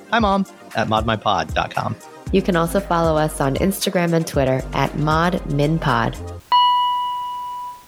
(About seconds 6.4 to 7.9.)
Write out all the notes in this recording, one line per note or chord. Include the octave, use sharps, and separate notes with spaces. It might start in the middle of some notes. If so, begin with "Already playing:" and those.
B5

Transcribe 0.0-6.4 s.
Hi, mom, at modminpod.com. You can also follow us on Instagram and Twitter at ModMinPod.